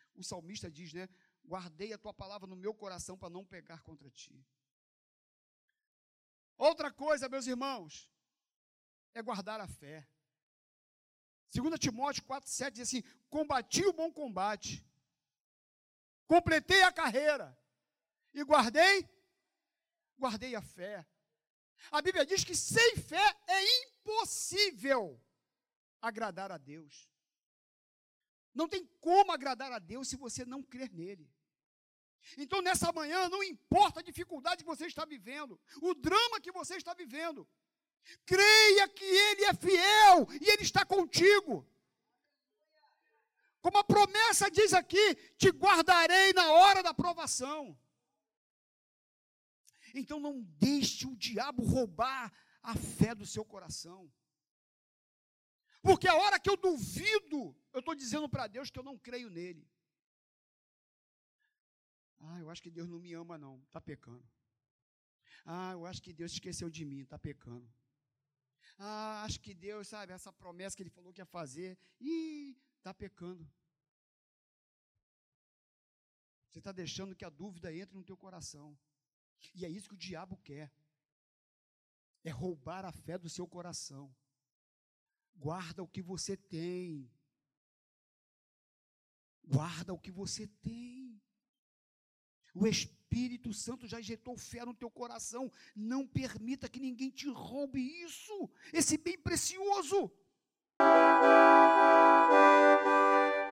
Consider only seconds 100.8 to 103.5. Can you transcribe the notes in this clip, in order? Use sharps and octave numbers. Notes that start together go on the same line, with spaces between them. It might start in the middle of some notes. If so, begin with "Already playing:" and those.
Already playing: C#4 E4 G4
B4
C#4 E4 G4 B4
C#4 E4 G4
D4 G4 B4
D4 G4 B4
D5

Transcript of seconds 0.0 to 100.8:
O salmista diz, né? Guardei a tua palavra no meu coração para não pecar contra ti. Outra coisa, meus irmãos, é guardar a fé. 2 Timóteo 4,7 diz assim: Combati o bom combate, completei a carreira e guardei, guardei a fé. A Bíblia diz que sem fé é impossível agradar a Deus. Não tem como agradar a Deus se você não crer nele. Então, nessa manhã, não importa a dificuldade que você está vivendo, o drama que você está vivendo, creia que Ele é fiel e Ele está contigo. Como a promessa diz aqui: te guardarei na hora da provação. Então, não deixe o diabo roubar a fé do seu coração. Porque a hora que eu duvido, eu estou dizendo para Deus que eu não creio nele. Ah, eu acho que Deus não me ama, não. Está pecando. Ah, eu acho que Deus esqueceu de mim. Está pecando. Ah, acho que Deus, sabe, essa promessa que Ele falou que ia fazer. Ih, está pecando. Você está deixando que a dúvida entre no teu coração. E é isso que o diabo quer. É roubar a fé do seu coração. Guarda o que você tem. Guarda o que você tem. O Espírito Santo já injetou fé no teu coração. Não permita que ninguém te roube isso, esse bem precioso.